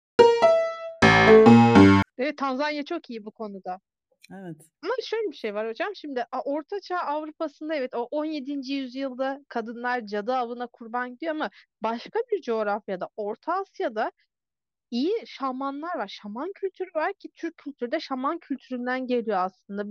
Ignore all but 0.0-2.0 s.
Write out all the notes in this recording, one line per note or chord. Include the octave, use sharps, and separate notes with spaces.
A#4
E5
A1
A3
A#2
G2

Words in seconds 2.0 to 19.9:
Evet Tanzanya çok iyi bu konuda. Evet. Ama şöyle bir şey var hocam. Şimdi Orta Çağ Avrupa'sında evet o 17. yüzyılda kadınlar cadı avına kurban gidiyor ama başka bir coğrafyada Orta Asya'da iyi şamanlar var. Şaman kültürü var ki Türk kültürü de şaman kültüründen geliyor aslında.